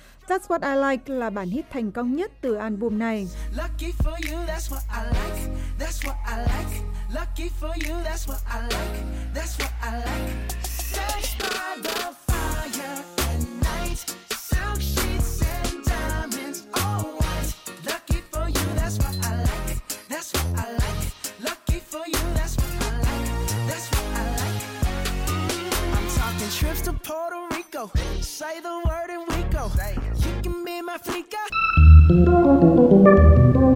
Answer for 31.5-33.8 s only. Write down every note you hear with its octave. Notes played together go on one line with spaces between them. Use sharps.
E6
D#2
F3
F4
C#4
E3
B3
G3
D5
D#2
B2
C4